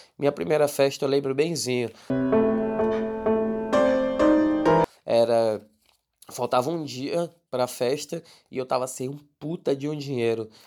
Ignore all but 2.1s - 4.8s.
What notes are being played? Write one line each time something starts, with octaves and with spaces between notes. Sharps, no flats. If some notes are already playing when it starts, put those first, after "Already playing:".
Already playing: C3 B4 C#5
A3
A3
A3
C4 C5 D5
D#4 C5 D5
E3 A#4 C5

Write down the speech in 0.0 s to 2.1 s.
Minha primeira festa eu lembro benzinho,